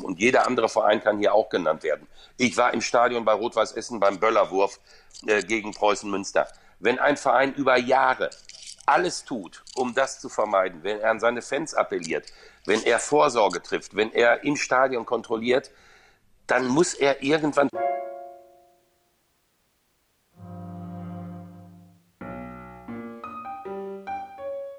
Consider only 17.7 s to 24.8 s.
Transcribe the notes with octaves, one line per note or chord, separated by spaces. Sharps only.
F4 F#4 C#5 E5 F5
G2 F3
B1
A#2
D#6
G5
G3
G5
C#5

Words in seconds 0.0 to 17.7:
und jeder andere Verein kann hier auch genannt werden. Ich war im Stadion bei Rot-Weiß Essen beim Böllerwurf äh, gegen Preußen Münster. Wenn ein Verein über Jahre alles tut, um das zu vermeiden, wenn er an seine Fans appelliert, wenn er Vorsorge trifft, wenn er im Stadion kontrolliert, dann muss er irgendwann